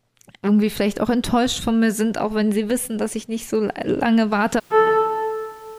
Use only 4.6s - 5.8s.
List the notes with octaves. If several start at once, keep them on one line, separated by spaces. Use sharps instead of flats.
A4